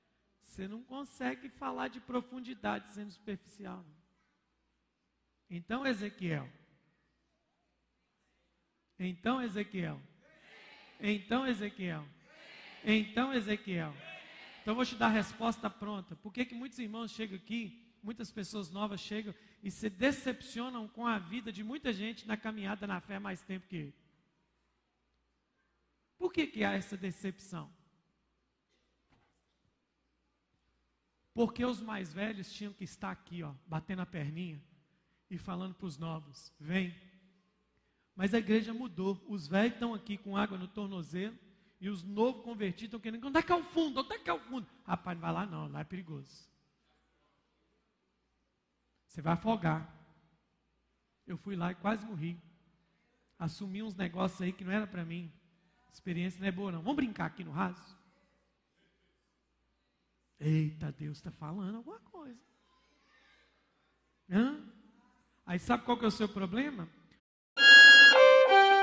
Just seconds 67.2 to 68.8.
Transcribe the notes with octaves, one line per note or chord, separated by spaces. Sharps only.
F6 G#6
C5 D5
G4 G5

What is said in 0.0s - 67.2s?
Você não consegue falar de profundidade sendo superficial. Então, Ezequiel. Então, Ezequiel. Então, Ezequiel. Então, Ezequiel. Então, eu vou te dar a resposta pronta. Por que, que muitos irmãos chegam aqui, muitas pessoas novas chegam e se decepcionam com a vida de muita gente na caminhada na fé mais tempo que ele? Por que, que há essa decepção? Porque os mais velhos tinham que estar aqui, ó, batendo a perninha e falando para os novos: vem. Mas a igreja mudou. Os velhos estão aqui com água no tornozelo e os novos convertidos estão querendo. Onde é que é o fundo? Onde é que é o fundo? Rapaz, não vai lá não, lá é perigoso. Você vai afogar. Eu fui lá e quase morri. Assumi uns negócios aí que não era para mim. Experiência não é boa, não. Vamos brincar aqui no raso? Eita, Deus está falando alguma coisa. Hã? Aí sabe qual que é o seu problema?